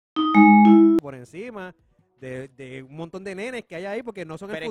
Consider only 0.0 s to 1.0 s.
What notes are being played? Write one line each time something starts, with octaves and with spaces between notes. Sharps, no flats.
D#4
G#3
E4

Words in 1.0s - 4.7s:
por encima de, de un montón de nenes que hay ahí porque no son Pero el es